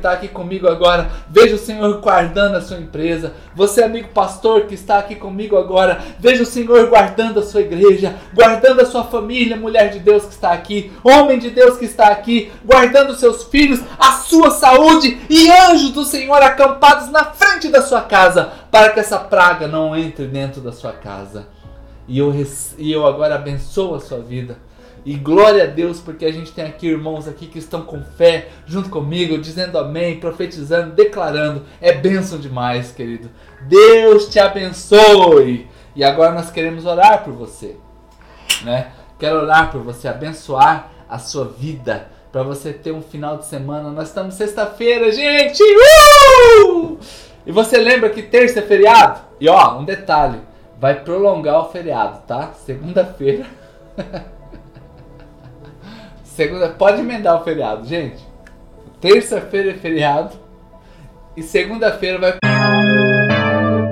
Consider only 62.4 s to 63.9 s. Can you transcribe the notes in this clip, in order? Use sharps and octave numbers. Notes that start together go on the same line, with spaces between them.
C3 G#3 G#6 D#7
G#2 A3 D5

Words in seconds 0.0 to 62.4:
está aqui comigo agora, veja o Senhor guardando a sua empresa. Você, amigo pastor que está aqui comigo agora, veja o Senhor guardando a sua igreja, guardando a sua família, mulher de Deus que está aqui, homem de Deus que está aqui, guardando seus filhos, a sua saúde e anjos do Senhor acampados na frente da sua casa, para que essa praga não entre dentro da sua casa. E eu, e eu agora abençoo a sua vida. E glória a Deus, porque a gente tem aqui irmãos aqui que estão com fé, junto comigo, dizendo amém, profetizando, declarando. É bênção demais, querido. Deus te abençoe. E agora nós queremos orar por você, né? Quero orar por você, abençoar a sua vida, para você ter um final de semana. Nós estamos sexta-feira, gente. Uh! E você lembra que terça é feriado? E ó, um detalhe, vai prolongar o feriado, tá? Segunda-feira. Segunda, pode emendar o feriado, gente. Terça-feira é feriado e segunda-feira vai